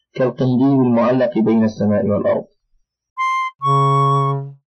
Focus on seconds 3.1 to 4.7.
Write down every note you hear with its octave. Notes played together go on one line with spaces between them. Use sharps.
C6
C#3 C#6